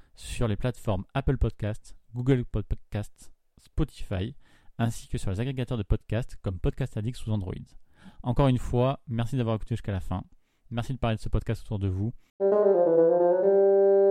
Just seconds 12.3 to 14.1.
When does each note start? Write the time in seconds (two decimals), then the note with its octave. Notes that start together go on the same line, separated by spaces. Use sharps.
12.40 G3
12.52 G#3
12.63 G3
12.74 F3
12.86 E3
12.97 E3
13.09 F3
13.20 F3
13.31 F#3
13.42 G3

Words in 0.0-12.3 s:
sur les plateformes Apple Podcasts, Google Podcasts, Spotify, ainsi que sur les agrégateurs de podcasts comme Podcast Addict sous Android. Encore une fois, merci d'avoir écouté jusqu'à la fin. Merci de parler de ce podcast autour de vous